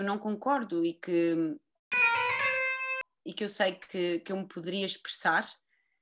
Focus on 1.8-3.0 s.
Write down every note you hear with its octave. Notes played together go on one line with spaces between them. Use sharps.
B4
A#4
B4
C5
C#5
C5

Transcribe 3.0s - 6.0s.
e que eu sei que, que eu me poderia expressar,